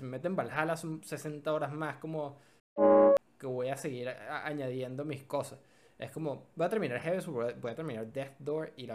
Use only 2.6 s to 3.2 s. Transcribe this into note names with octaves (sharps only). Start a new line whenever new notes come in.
A#2 G#3 D#4 C#5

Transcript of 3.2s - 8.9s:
que voy a seguir a- a- añadiendo mis cosas. Es como, voy a terminar Heaven's voy a- voy a terminar Death Door y la